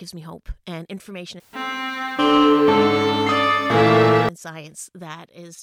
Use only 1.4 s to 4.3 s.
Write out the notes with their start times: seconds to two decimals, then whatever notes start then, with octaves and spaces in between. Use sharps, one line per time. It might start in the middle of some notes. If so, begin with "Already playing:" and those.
1.54 C4
2.19 D3 C4 D4
2.68 G#2 C#4 A4 A5
3.27 D5 D#6 C7
3.70 A#2 E3 A3 A#3 E5 G#5